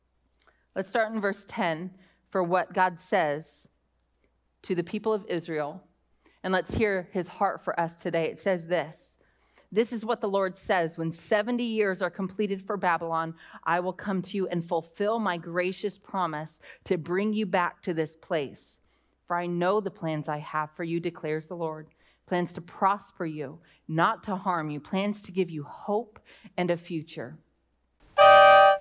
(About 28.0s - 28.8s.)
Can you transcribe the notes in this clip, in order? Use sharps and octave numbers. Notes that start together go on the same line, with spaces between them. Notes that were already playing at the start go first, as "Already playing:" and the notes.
D5 D#5 G5